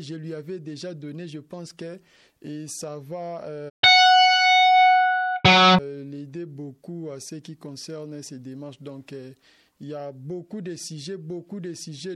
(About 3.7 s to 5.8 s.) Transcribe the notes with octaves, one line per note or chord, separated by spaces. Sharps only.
F#5
F#3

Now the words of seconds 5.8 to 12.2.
l'aider beaucoup à ce qui concerne ces démarches. Donc, il y a beaucoup de sujets, beaucoup de sujets.